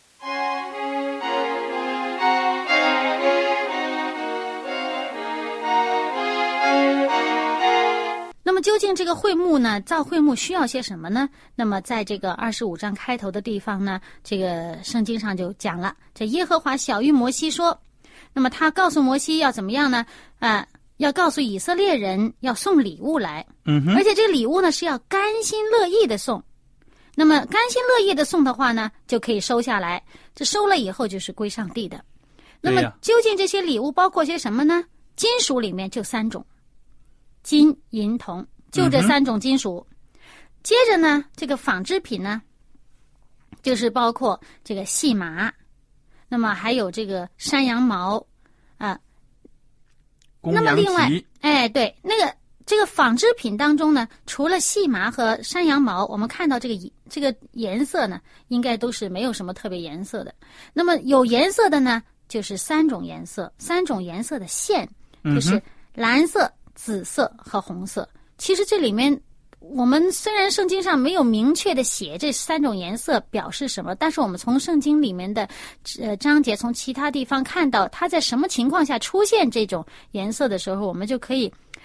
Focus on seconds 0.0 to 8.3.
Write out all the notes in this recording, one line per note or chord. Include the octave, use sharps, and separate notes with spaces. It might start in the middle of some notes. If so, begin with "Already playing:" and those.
C#4 F#4 G#5 C6
C#4 G#4
A#3 C#4 F4 G#4 F#5 A#5
C4 F4 G#4
C4 F#4 F#5 A#5
C4 D#4 G#4 C#5 F5
C#4 F4 G#4 C#5
C4 D#4 F#4
A#3 D#4 F#4
C4 D#4 F#4 C#5 F5
A#3 D#4 G#4
A#3 D#4 F#4 F#5 A#5
C4 F4 G#4
C#4 F#4 F5 G#5
A#3 D#4 F#4 F#5 A#5
A#3 F4 G#4 F#5 A#5